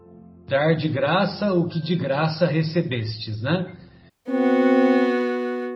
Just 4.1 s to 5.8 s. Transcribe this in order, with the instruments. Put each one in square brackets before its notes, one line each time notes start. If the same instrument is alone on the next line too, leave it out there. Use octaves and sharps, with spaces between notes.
[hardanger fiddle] B3 F#4 [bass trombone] C4